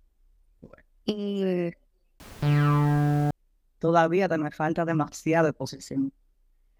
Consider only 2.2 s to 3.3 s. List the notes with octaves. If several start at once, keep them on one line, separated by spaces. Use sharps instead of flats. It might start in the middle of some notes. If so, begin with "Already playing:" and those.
D3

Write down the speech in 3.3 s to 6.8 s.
todavía te me falta demasiada exposición.